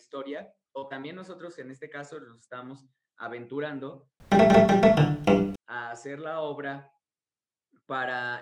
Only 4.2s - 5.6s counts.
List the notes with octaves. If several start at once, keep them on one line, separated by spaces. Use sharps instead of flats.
G3
A3
G3
A3
G3
A3
D3
G2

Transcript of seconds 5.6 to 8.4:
a hacer la obra para